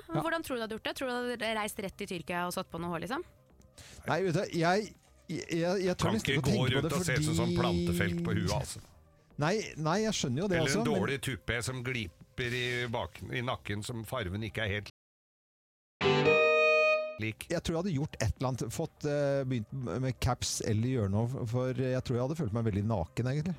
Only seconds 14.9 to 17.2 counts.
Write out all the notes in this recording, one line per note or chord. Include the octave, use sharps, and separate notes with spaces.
D3 G#3 B3 G4
A#4 D#5